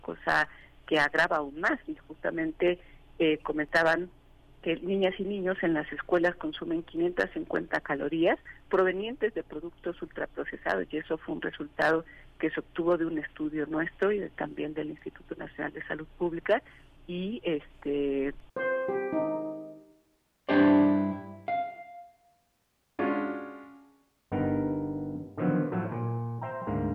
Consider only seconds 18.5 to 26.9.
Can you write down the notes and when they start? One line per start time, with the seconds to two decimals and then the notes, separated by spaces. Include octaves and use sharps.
18.56 C5
18.88 G4
19.13 D#4
20.49 G2 D4 E4 G4 C5 D5
21.48 F5
22.99 G#3 C#4 D4 F4 F#4
24.31 G1 G2 B3 D#4 A#4
25.37 D3 D#3 F3 F#3 B3
25.72 A2 F3 F#3 A3
25.92 A#2
26.41 C5 E5 G5 A#5
26.67 D2 G#2 A#3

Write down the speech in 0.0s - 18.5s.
Cosa que agrava aún más y justamente eh, comentaban que niñas y niños en las escuelas consumen 550 calorías provenientes de productos ultraprocesados y eso fue un resultado que se obtuvo de un estudio nuestro y también del Instituto Nacional de Salud Pública y este